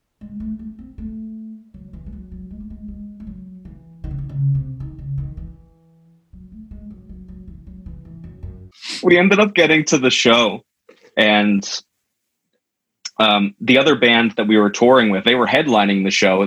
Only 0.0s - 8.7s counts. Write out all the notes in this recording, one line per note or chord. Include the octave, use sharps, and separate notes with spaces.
G#3
A3
A3
C4
A3
F#3
E3
G#3
F#3
F#3
G#3
A3
G#3
G#3
G#3
F#3
E3
D#3
C#3
D#3
C#3
C3
D#3
C#3
D#3
E3
F#3
A3
G#3
F#3
F#3
F#3
E3
F#3
E3
E3
F#2
F#2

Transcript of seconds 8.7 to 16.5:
we ended up getting to the show, and um, the other band that we were touring with, they were headlining the show.